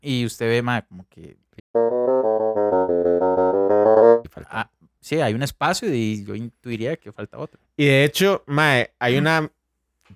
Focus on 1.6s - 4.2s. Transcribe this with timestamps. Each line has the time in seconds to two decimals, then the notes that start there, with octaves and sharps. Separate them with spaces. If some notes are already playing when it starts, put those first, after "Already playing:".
1.75 A#2
1.91 B2
2.06 C3
2.23 A2
2.39 A2
2.56 G#2
2.71 F#2
2.88 F2
3.04 F2
3.20 F#2
3.37 F#2
3.53 G2
3.69 G#2
3.85 A2
3.96 A2
4.01 A#2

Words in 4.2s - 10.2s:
Ah, sí, hay un espacio y yo intuiría que falta otro. Y de hecho, mae, hay una